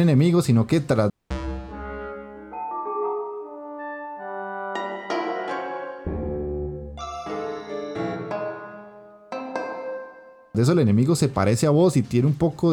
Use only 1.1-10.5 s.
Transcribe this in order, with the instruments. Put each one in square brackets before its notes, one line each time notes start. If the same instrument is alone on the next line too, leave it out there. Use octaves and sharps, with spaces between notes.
[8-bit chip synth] C2
[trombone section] G#3 C#4
[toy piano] D#4 C#5
E4 A#4 F#5 A5
F4 D#5 D6
D4 G#4 G5 A5 D6
G#4 F5 F#5 A#5 D#6
[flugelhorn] D4
[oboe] A5
[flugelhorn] G3 [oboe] F#5
[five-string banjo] A#5 [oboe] B5
[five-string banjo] F3 E4 A#4 [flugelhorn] F#4
[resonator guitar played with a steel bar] C#4 C5 C#5
[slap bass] D2
[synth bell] F5 D6 E6
[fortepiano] D#3 G#3 [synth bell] G#4 A4
[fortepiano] D4
B1 E3 C#6
[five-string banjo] G#3
C4
C5